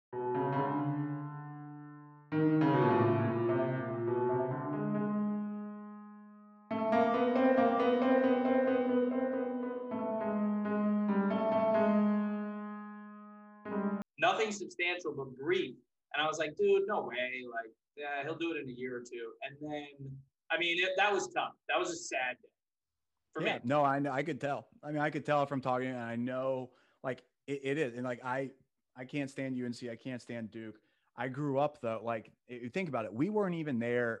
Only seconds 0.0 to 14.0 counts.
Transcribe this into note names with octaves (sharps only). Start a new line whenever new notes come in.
B2
C#3
C#3
D3
D#3
C#3
B2
A#2
A2
A#2
C3
A#2
B2
C3
D3
G#3
G#3
A3
A#3
B3
C4
A#3
B3
C4
B3
C4
B3
B3
C4
B3
B3
A3
G#3
G#3
G3
A3
A3
G#3
G#3
G3